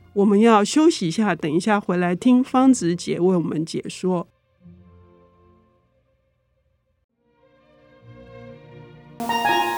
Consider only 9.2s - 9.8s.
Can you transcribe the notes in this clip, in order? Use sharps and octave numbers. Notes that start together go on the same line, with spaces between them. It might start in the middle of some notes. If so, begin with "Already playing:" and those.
Already playing: A#3
A#5
G#5
F4 A#5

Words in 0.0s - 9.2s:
我们要休息一下，等一下回来听方子姐为我们解说。